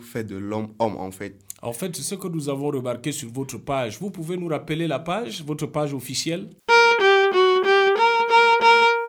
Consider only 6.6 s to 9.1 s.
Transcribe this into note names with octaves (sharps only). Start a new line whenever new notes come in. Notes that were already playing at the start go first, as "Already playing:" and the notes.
A#4
G4
F#4
G4
A#4
A#4
A#4